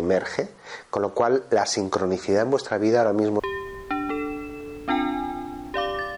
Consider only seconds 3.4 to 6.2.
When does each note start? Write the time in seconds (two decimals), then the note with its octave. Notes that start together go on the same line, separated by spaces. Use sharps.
3.44 G4
3.91 D4
4.09 D4 A4 E7
4.88 C4 D4 F4 G5 G#5
5.74 G4 D5 F5 D6
5.99 A6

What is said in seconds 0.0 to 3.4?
emerge, con lo cual la sincronicidad en vuestra vida ahora mismo